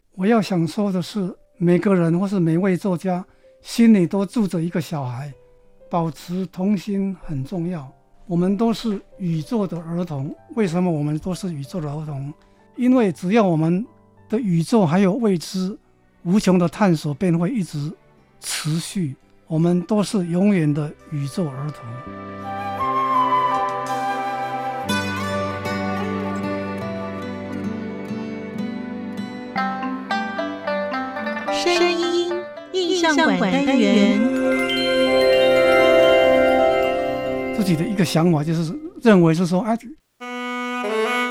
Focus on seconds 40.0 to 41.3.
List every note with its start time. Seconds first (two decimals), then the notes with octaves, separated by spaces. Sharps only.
40.21 B3
40.84 G#3
40.89 A3
41.06 B3